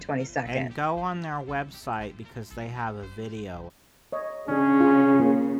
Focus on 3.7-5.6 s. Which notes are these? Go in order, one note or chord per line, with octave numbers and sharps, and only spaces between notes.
C#5 D#5
C#3 C#4 D4 G#4
F4 G#4
A#3 F4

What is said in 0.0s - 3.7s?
22nd. And go on their website because they have a video